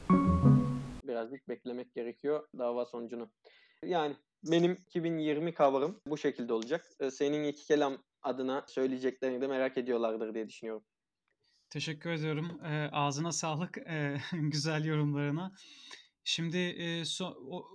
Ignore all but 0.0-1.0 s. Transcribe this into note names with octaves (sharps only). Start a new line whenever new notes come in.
F#3 C#4 C#6
E2
C#3 G#3 B3